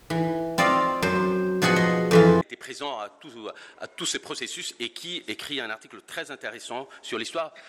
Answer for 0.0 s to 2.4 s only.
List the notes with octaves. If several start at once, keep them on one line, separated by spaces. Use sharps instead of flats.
E3
C4 F4 D5 D#5 F5
F#2 C5
B2 F3 F#4 G#4 F#5 G#5
D#5
F2 E3 F4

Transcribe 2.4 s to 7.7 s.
était présent à, à tous ces processus et qui écrit un article très intéressant sur l'histoire